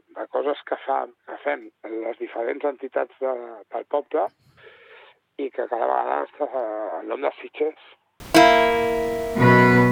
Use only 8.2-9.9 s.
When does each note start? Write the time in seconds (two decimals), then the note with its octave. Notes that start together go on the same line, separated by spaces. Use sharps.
8.34 A#3 E4
9.37 F#2 B2 B4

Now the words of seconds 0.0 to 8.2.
de coses que, fa, que fem les diferents entitats de, del poble i que cada vegada està, el nom de Sitges